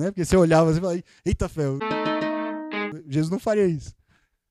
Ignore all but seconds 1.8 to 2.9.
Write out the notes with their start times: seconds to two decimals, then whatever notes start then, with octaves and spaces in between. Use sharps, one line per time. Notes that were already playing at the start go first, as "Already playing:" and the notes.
Already playing: A3 B3
1.91 D#4 D#5
2.05 D#4 D#5
2.21 D#4 D#5
2.73 G#3